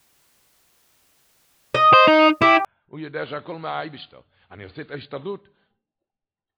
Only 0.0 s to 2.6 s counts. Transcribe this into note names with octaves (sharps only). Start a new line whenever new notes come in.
D#5
C5
D#4
E4 G4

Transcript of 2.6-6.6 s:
הוא יודע שהכל מהאייבשטר. אני עושה את ההשתדלות.